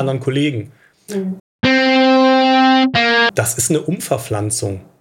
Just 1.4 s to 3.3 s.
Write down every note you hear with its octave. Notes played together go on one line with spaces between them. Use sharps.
C4
A#3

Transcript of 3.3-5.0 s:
Das ist eine Umverpflanzung.